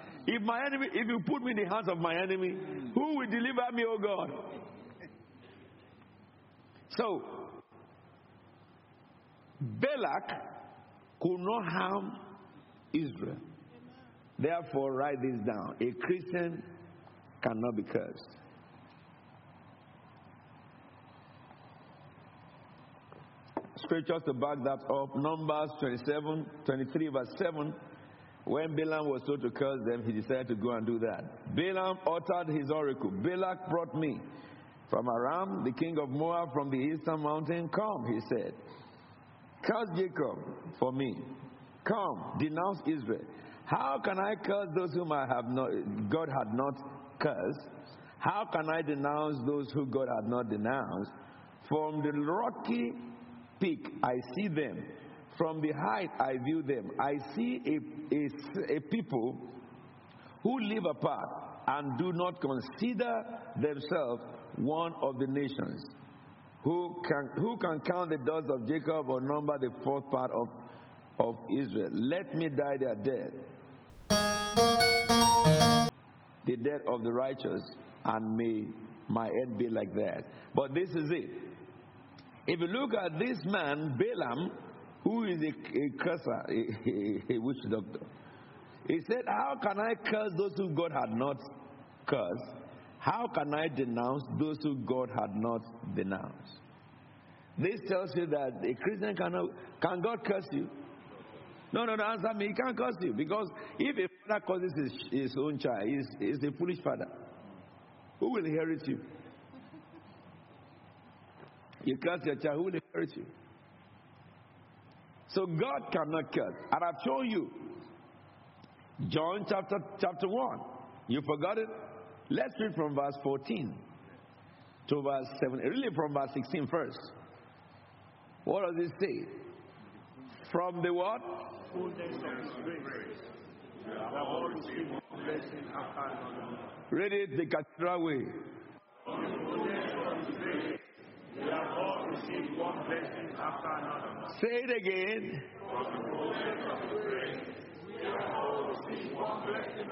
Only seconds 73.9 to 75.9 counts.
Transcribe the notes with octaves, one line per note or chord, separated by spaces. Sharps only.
G#3
A#3
F#5
A#3
A#5
D#3
A#3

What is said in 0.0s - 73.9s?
If my enemy, if you put me in the hands of my enemy, who will deliver me, O God? So Balak could not harm Israel. Therefore, write this down. A Christian cannot be cursed. Scriptures to back that up. Numbers 27, 23, verse 7. When Balaam was told to curse them, he decided to go and do that. Balaam uttered his oracle. Balak brought me from Aram, the king of Moab, from the eastern mountain. Come, he said. Curse Jacob for me. Come, denounce Israel. How can I curse those whom I have not, God had not cursed? How can I denounce those who God had not denounced? From the rocky peak, I see them. From the height, I view them. I see a, a, a people who live apart and do not consider themselves one of the nations. Who can, who can count the dots of Jacob or number the fourth part of, of Israel? Let me die their death,